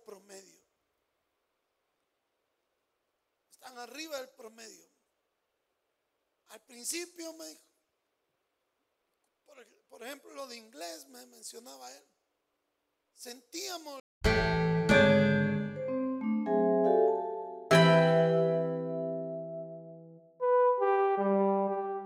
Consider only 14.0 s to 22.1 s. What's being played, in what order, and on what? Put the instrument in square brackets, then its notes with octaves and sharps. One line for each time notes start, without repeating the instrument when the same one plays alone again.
[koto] A2 A3 G4 [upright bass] E3
[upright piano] G#1 C#5 G6 [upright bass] D3 [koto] D4 G#4 D5
[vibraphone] C5
C4
A3 D4
F#3 C4 G#4 C5 E5 G#5
F#4 G4 A4 D5 F5 G#5
A5
[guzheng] E3 G5 B5 [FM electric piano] C4 G4 E5
[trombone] B4
G4
G3
G4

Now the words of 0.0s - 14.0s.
promedio. Están arriba del promedio. Al principio me dijo, por, ejemplo, lo de inglés me mencionaba él. Sentíamos